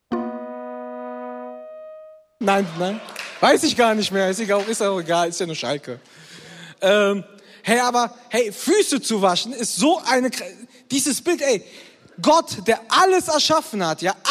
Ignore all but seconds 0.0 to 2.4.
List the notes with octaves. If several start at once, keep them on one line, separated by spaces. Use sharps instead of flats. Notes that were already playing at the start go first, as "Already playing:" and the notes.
A#3 B3 F4 D#5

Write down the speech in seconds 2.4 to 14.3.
Nein, nein. Weiß ich gar nicht mehr. Ist, egal, ist ja auch egal, ist ja nur Schalke. Ähm, hey, aber, hey, Füße zu waschen ist so eine. Dieses Bild, ey, Gott, der alles erschaffen hat, ja,